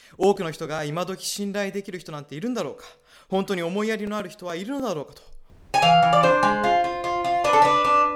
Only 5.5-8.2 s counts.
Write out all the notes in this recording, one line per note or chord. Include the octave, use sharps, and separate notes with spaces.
G#5
E3 F5
E3
D5
D4 C5
G#3
F4
F4
F4
F4
D4 B4
A4
D4 B4
D4